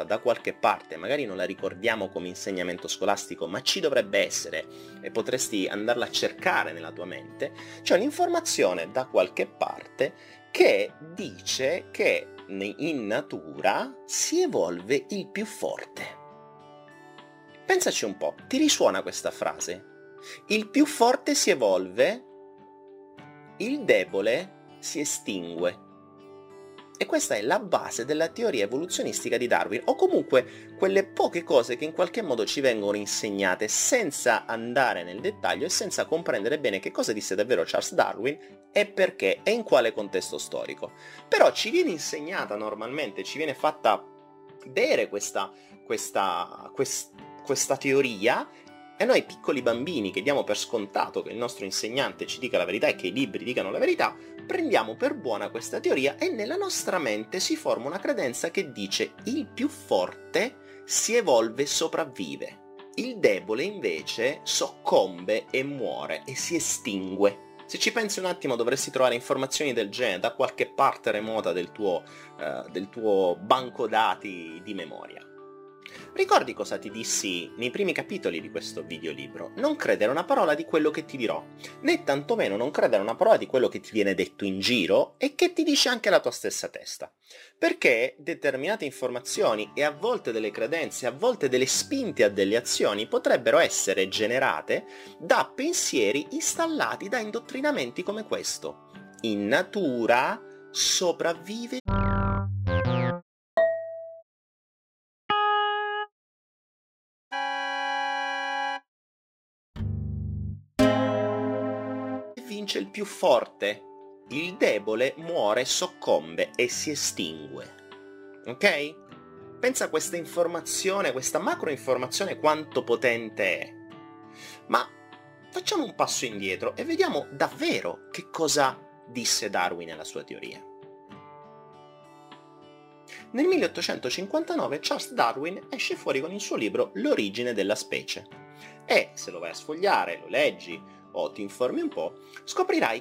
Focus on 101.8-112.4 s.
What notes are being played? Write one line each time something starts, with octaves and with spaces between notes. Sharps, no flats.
E1 G2 G3
F2 C5
B2 F3
E5
G#4
C#4 G5 G#5 B5
D2 G2
A2 G#3 C4 E4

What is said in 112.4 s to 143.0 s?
e vince il più forte, il debole muore, soccombe e si estingue. Ok? Pensa a questa informazione, questa macro informazione quanto potente è. Ma facciamo un passo indietro e vediamo davvero che cosa disse Darwin nella sua teoria. Nel 1859 Charles Darwin esce fuori con il suo libro L'origine della specie. E se lo vai a sfogliare, lo leggi o ti informi un po', scoprirai